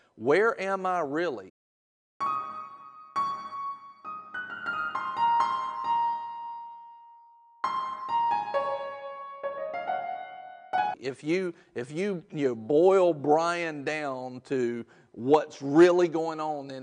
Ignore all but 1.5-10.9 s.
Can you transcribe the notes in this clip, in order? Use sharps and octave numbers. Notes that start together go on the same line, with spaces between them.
C#6
D#6
C#6
D#6
F#6
F6
F6
D#6
C6
A#5
C6
A#5
C6
A#5
G#5
C#5
C#5
D#5
F5
F#5
F#5
G#5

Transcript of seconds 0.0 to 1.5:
where am I really?